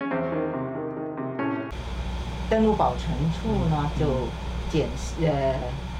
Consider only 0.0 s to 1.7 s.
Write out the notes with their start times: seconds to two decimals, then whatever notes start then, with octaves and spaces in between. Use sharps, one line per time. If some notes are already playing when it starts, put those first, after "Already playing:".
0.01 C#4
0.11 E2 C4
0.32 D#3
0.53 C3
0.75 D#3
0.97 D#3
1.17 C3
1.39 A2 C#4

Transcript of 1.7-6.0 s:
登录保存处呢就检视呃